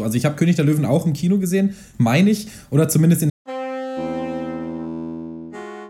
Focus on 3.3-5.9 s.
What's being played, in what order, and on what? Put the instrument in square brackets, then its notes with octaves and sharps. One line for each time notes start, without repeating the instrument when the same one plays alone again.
[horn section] C4
[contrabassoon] E2
[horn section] G#3 F4 F#4